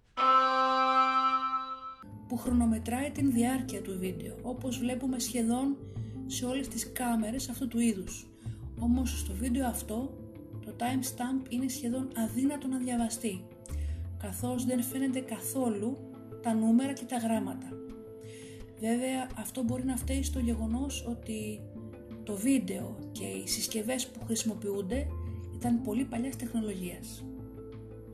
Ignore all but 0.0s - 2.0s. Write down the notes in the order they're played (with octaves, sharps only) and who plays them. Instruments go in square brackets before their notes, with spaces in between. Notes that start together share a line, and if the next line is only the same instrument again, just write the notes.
[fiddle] C4 D6 [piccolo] E6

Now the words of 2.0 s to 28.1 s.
που χρονομετράει την διάρκεια του βίντεο όπως βλέπουμε σχεδόν σε όλες τις κάμερες αυτού του είδους. Όμως στο βίντεο αυτό το timestamp είναι σχεδόν αδύνατο να διαβαστεί, καθώς δεν φαίνεται καθόλου τα νούμερα και τα γράμματα. Βέβαια αυτό μπορεί να φταίει στο γεγονός ότι το βίντεο και οι συσκευές που χρησιμοποιούνται ήταν πολύ παλιάς τεχνολογίας.